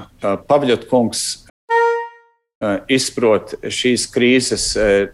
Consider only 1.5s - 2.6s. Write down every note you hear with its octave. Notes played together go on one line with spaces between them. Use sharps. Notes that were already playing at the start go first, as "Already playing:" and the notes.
A#4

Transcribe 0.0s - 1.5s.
Pavļot kungs